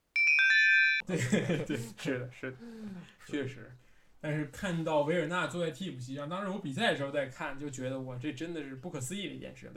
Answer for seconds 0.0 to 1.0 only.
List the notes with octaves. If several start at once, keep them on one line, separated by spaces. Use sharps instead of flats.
D7
D#7
G6
A6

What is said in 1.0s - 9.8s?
对对，是的，是的，确实。但是看到维尔纳坐在替补席上，当时我比赛的时候在看，就觉得哇，这真的是不可思议的一件事。